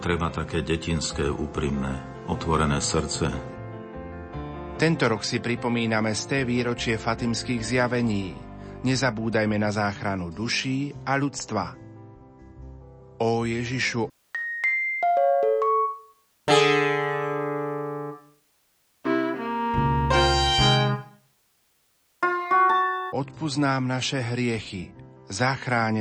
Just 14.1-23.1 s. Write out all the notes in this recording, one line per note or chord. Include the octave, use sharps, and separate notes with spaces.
A#6
C7
F5
C#5
A4
C#6
D3 G#4
C3 E4
A#3
C#2 B2
F4 A#4 C5 F5 G5
C3 D#3 G#3
F4
F#4
A5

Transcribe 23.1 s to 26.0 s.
odpuznám naše hriechy, zachráň